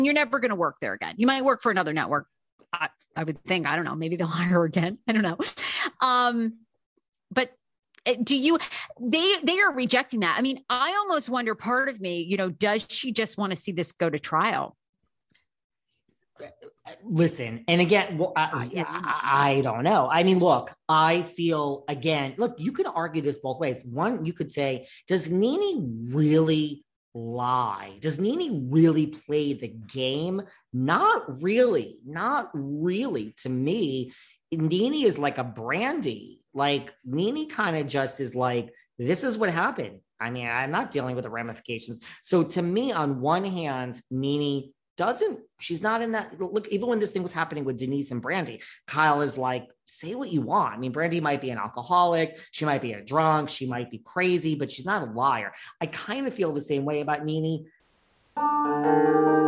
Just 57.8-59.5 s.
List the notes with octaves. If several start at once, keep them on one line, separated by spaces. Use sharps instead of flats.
D4
D3
D#3
G4
D#4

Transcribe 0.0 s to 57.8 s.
you're never going to work there again. You might work for another network. I, I would think. I don't know. Maybe they'll hire again. I don't know. Um, but uh, do you they they are rejecting that i mean i almost wonder part of me you know does she just want to see this go to trial listen and again well, I, I, I don't know. I mean look i feel again look you can argue this both ways. One you could say does NeNe really lie? Does NeNe really play the game? Not really. Not really. To me NeNe is like a Brandi. Like NeNe kind of just is like this is what happened. I mean i'm not dealing with the ramifications. So to me on one hand NeNe doesn't, she's not in that. Look, even when this thing was happening with Denise and Brandi Kyle is like, say what you want. I mean, Brandi might be an alcoholic, she might be a drunk, she might be crazy, but she's not a liar. I kind of feel the same way about NeNe.